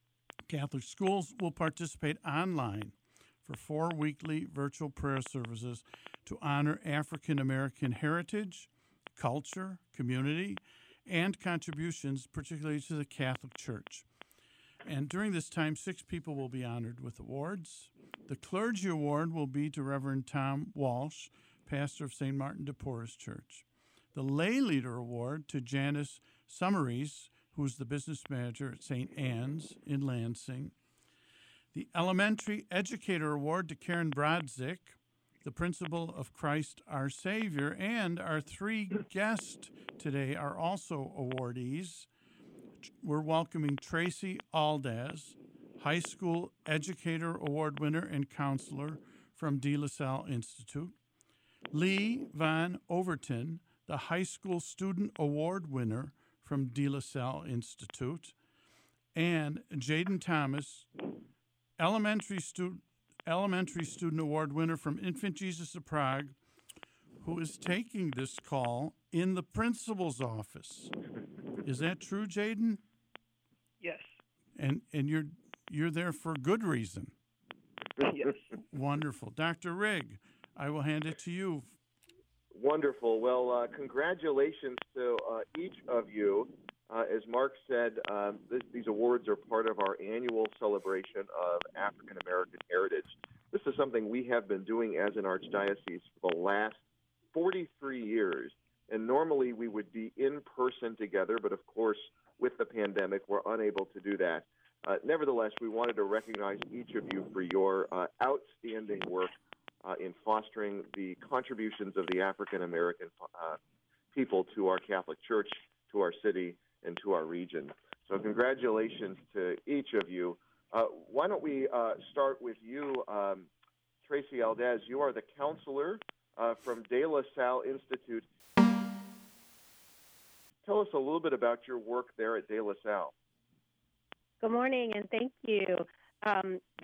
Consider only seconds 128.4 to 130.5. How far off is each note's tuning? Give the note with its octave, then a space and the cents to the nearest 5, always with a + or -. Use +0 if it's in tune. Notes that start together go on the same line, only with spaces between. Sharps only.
G3 +0 A#3 +0